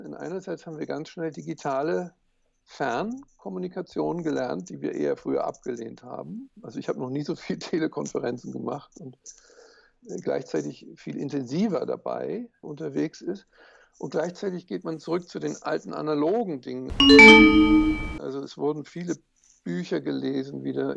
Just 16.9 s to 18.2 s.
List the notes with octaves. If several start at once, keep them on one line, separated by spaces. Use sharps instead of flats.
C#4
A4
A3
D#4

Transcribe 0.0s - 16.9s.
In einerseits haben wir ganz schnell digitale Fernkommunikation gelernt, die wir eher früher abgelehnt haben. Also ich habe noch nie so viel Telekonferenzen gemacht und äh, gleichzeitig viel intensiver dabei unterwegs ist. Und gleichzeitig geht man zurück zu den alten analogen Dingen.